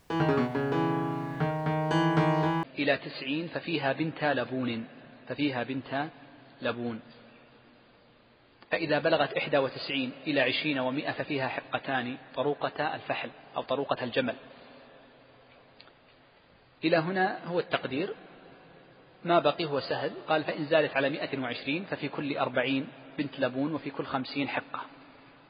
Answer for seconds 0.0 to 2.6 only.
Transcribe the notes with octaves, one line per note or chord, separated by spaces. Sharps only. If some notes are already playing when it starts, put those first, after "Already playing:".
E3
D#3
C#3
B2
C#3
E3
D#3
D#3
E3
D#3
E3